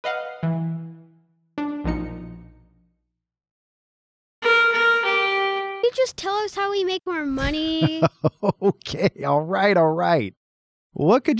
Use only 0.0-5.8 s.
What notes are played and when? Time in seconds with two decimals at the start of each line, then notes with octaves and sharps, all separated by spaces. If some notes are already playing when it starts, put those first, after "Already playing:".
0.04 B4 D#5 F5 F#5
0.43 E3
1.58 D4
1.84 A#1 B2 F3 D#4 C#7
4.42 A#4
4.72 A#4
5.05 G4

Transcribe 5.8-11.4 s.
you just tell us how we make more money? okay, all right, all right. What could